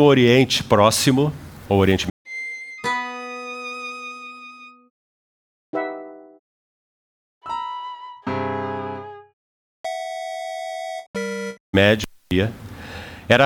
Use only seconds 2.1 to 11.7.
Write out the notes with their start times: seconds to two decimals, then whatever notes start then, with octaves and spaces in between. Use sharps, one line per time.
2.28 C7
2.84 B3 B4 D#6
5.73 D#4 G4 B4 E5 F#5
7.46 A#5 B5 E6
8.27 G2 C3 G#4
9.84 E5 F#5
11.15 G3 A#4 B6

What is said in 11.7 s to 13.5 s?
Médio, era